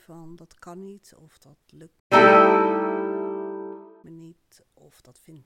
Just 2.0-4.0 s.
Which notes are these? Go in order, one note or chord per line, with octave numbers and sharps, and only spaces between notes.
G3 A3 D#4 E4 G4 A4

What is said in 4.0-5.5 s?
me niet, of dat vindt